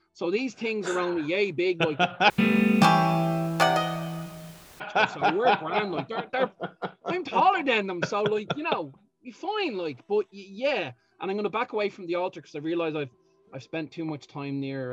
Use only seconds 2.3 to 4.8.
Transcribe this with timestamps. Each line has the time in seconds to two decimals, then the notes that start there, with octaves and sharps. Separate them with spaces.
2.38 G3 A3 B3
2.82 E3 C#4 E4 G4
3.60 C3 D5 F#5
3.76 D#5